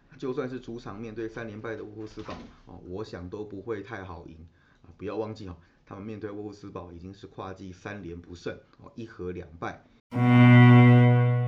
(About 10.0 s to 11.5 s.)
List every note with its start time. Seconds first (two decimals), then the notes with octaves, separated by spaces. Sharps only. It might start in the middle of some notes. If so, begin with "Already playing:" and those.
10.16 B2